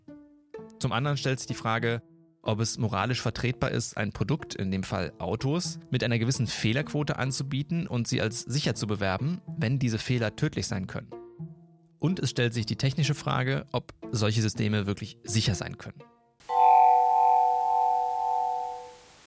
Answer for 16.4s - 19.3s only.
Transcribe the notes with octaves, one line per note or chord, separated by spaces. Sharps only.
B4 F#5 G5 A5 C6